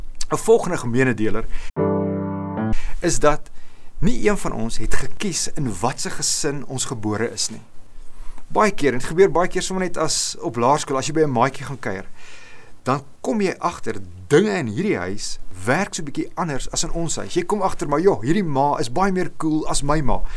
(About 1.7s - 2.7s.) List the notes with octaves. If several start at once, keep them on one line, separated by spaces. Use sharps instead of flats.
G2 E3 G3 D4 A4
A2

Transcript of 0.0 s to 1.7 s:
'n Volgende gemeene deler